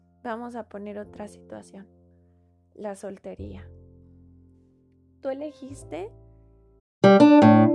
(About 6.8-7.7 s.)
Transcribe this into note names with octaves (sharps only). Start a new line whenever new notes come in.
G3
D4
A2